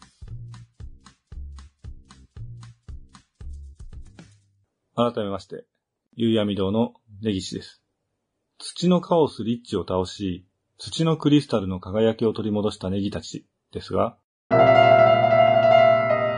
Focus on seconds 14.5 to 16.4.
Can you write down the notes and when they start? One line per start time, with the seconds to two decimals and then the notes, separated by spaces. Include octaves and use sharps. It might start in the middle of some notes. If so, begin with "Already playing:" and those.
14.51 C2 A#2 F3 A#3 E5
14.59 F5
14.67 E5
14.75 F5
14.83 E5
14.91 F5
14.99 E5
15.06 F5
15.14 E5
15.23 F5
15.30 E5
15.38 F5
15.47 E5
15.54 F5
15.63 E5
15.71 F5
15.78 E5
16.10 D#5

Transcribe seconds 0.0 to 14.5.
改めまして、夕闇堂の根岸です。土のカオスリッチを倒し、土のクリスタルの輝きを取り戻したネギたちですが、